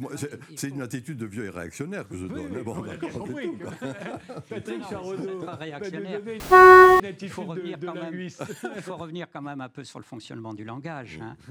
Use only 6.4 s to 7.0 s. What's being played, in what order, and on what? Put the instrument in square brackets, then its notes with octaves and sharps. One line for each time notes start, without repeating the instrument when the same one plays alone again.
[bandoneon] F#4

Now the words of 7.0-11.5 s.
Il faut, revenir quand même, il faut revenir quand même un peu sur le fonctionnement du langage. Hein.